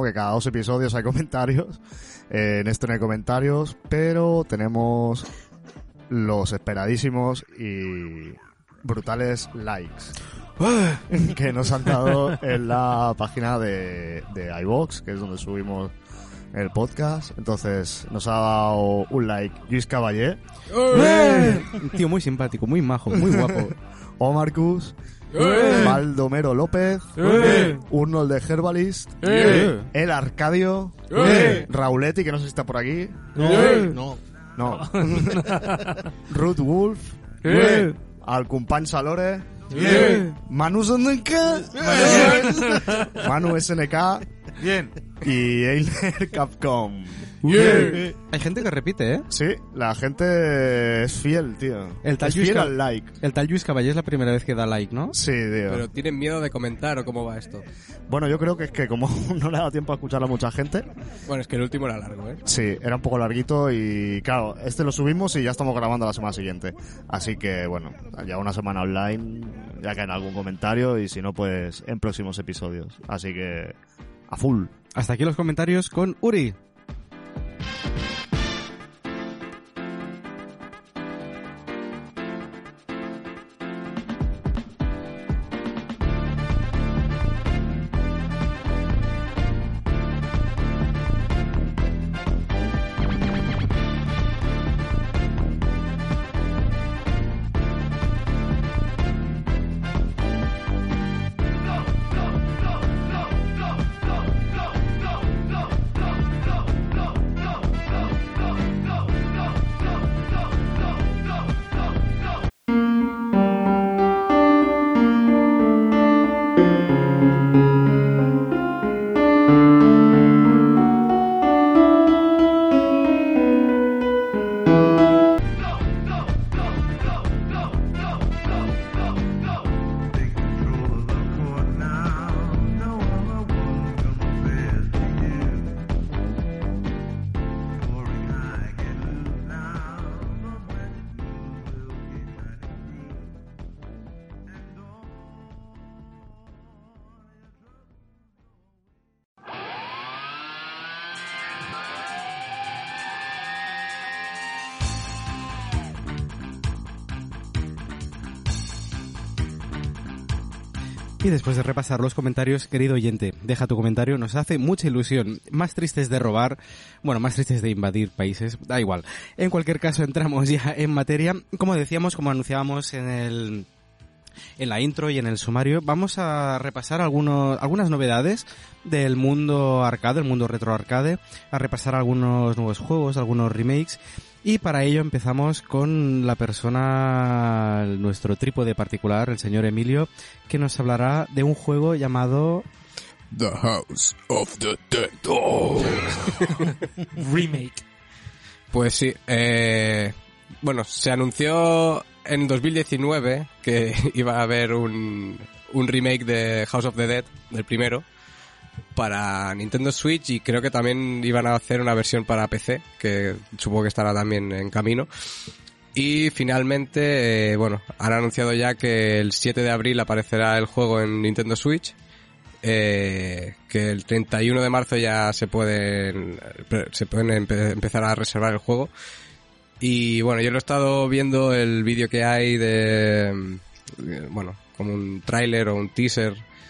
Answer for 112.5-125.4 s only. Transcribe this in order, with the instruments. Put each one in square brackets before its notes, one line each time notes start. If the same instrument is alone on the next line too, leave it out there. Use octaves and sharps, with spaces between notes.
[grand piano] A#3
A#3
G3
G3
G4
D4
D4
A#3
D4
A3
D4
D4
F3
C#3
C#3
C#3
G#3
C4
F4
G#3
D4
D3
A3
D3
A#3
F#4
F#4
D4
E4
E4
E4
C#4
D#4
B3
B4
B4
G#3
E3
E4